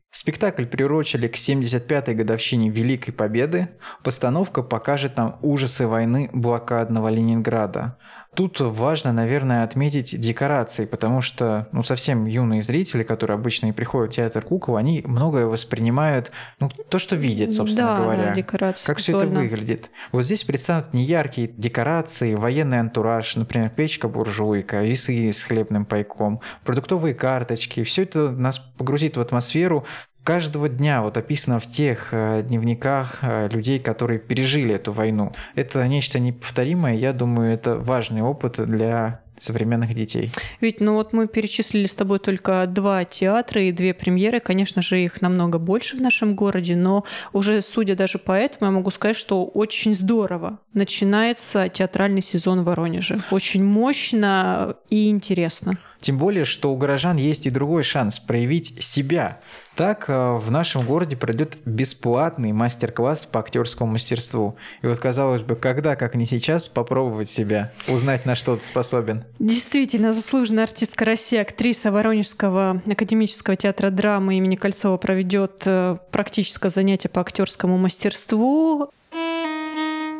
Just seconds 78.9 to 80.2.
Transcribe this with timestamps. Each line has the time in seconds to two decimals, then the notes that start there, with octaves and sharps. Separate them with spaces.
79.13 E4
79.44 D#4
79.75 D#4